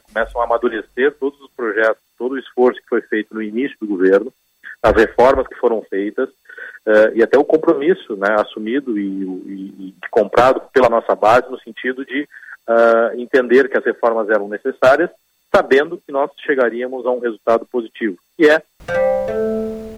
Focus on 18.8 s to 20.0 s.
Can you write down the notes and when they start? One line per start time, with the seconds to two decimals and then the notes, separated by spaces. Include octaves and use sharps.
18.88 F3
18.94 G3
19.28 A3